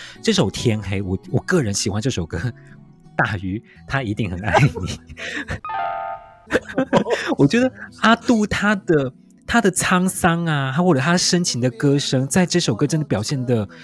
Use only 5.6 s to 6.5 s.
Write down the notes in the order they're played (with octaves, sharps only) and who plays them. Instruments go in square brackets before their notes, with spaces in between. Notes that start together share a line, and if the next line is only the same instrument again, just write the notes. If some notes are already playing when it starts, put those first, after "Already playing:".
[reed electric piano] D#6
A5
G5
F5
E5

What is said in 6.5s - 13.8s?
我觉得阿杜他的。他的沧桑啊，他或者他深情的歌声，在这首歌真的表现得